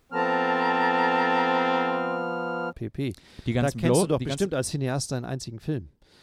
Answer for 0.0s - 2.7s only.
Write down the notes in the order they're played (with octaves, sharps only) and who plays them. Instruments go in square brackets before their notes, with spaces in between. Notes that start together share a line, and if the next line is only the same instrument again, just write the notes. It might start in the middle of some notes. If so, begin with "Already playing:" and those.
[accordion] F3 B3 F6 [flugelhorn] C4 [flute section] A4 A5 A#5